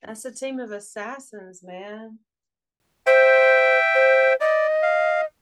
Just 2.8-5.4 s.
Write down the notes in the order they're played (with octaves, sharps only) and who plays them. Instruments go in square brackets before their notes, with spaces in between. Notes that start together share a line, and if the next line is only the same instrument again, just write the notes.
[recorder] C5 [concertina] E5 G5
[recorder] C5
[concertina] D5 [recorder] D#5
[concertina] F5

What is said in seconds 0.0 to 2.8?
That's a team of assassins, man.